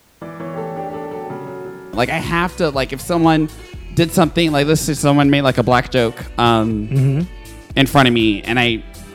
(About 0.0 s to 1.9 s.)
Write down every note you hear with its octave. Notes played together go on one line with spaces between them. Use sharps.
E3 D5
E3 C#5
G4
A3 A4
D4 G4
G4
D4 A4
G4
F#3 A4
C#3
F#3
F#3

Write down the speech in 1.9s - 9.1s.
Like, I have to, like, if someone did something, like, let's say someone made like a black joke um, in front of me and I